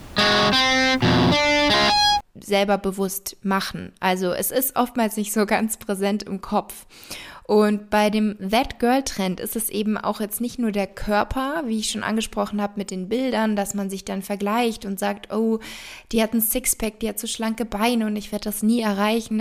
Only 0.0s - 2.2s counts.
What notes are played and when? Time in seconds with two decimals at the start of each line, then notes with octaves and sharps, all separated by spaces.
0.18 G#3 F#4
0.53 C4
1.02 F2 B2
1.32 D4
1.70 G#3 F4
1.90 G#5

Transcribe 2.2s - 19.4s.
selber bewusst machen. Also es ist oftmals nicht so ganz präsent im Kopf. Und bei dem That Girl Trend ist es eben auch jetzt nicht nur der Körper, wie ich schon angesprochen habe mit den Bildern, dass man sich dann vergleicht und sagt, oh, die hat ein Sixpack, die hat so schlanke Beine und ich werde das nie erreichen.